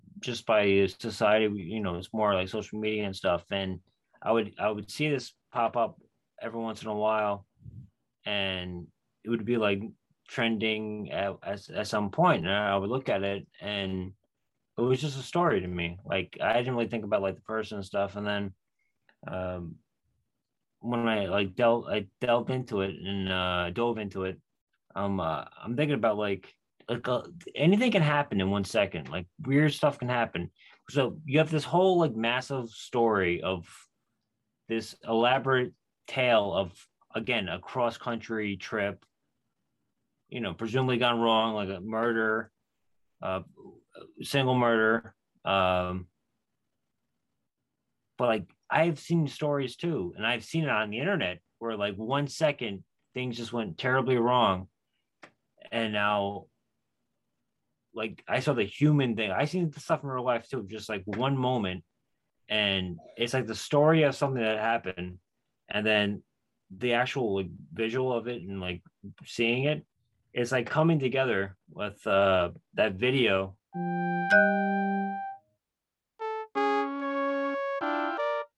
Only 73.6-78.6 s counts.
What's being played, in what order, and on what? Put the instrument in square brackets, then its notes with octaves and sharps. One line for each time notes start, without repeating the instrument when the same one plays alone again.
[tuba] F3 [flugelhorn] G5
[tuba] G3 [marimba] D#5 F#6 G6
[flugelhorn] A4
[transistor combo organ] C#4 [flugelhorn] G#4
[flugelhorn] C#5
[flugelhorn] D4 [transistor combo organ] E4 F4 G5
[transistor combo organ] A#4 [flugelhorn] D5